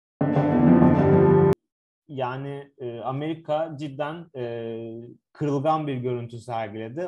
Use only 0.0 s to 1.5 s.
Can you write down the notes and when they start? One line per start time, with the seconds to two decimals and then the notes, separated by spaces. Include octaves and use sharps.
0.21 D3
0.36 D3
0.51 E2 E3
0.67 F2 F3
0.82 D3
0.98 G2 G3
1.13 F3
1.27 G3